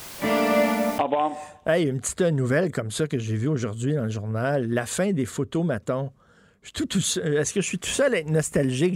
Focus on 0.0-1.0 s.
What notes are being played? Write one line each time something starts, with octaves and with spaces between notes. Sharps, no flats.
G3 A3 A#3 D4